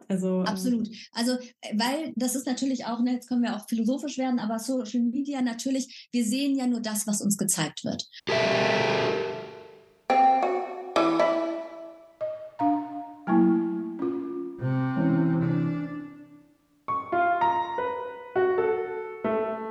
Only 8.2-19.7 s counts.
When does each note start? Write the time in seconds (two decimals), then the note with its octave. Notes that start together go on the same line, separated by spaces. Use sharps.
8.29 G4 A4 A#4 E5
10.10 C4
10.42 F#4
10.96 E3
11.19 E4
12.21 D#5
12.59 D4 F5 A#5
13.27 F#3 A3 A#3 E4
13.99 C#4 F4
14.61 C3
14.96 E3 C#4
15.43 D4
16.88 C#6
17.12 F4
17.41 A#5
17.78 B4
18.36 F#4
18.58 A4
19.24 A3